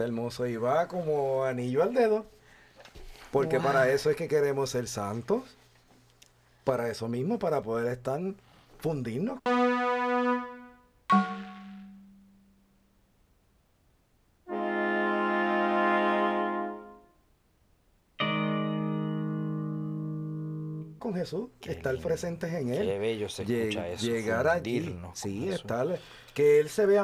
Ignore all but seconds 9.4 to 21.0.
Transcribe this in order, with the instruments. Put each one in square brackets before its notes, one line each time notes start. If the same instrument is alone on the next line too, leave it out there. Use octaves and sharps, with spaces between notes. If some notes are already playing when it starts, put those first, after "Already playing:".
[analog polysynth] B3
[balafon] G3 C#6
[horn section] G#3 C4 D#4 F4
[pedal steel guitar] D#3 G#3 D5 D#5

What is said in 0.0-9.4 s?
hermoso y va como anillo al dedo. Porque Wow. para eso es que queremos ser santos. Para eso mismo, para poder estar, fundirnos